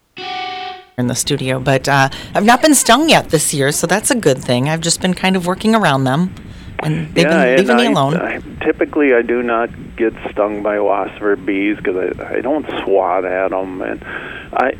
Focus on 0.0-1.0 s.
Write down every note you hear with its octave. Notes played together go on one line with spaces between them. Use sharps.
F#4 G4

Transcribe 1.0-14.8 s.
in the studio, but uh, I've not been stung yet this year, so that's a good thing. I've just been kind of working around them, and they've yeah, been leaving me I, alone. I, typically, I do not get stung by wasps or bees because I, I don't swat at them, and I